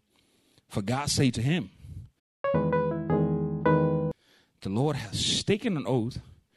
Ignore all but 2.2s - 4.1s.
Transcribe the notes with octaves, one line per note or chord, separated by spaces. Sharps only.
C#5
E2 D#3 G#3 B4
B4
E4
E2 D#3 G#3 G#4
E2 D#3 G#3 B4